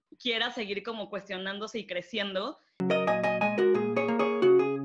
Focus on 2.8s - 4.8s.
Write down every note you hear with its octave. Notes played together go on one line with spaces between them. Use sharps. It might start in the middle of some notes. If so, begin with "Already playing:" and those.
Already playing: C#3 F#3
A#4 D#5
A#2 D#5 G#5
D#5 G#5
G#3 D#5 G#5
F#4 A#4
A#2 G#4
G#4 C#5
A#3
G#4 C#5
C#3 F#4
G#4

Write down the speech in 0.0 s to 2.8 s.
quiera seguir como cuestionándose y creciendo.